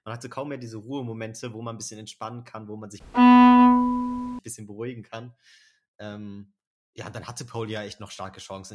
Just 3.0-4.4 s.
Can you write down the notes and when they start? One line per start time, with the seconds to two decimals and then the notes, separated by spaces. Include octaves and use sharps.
3.16 B3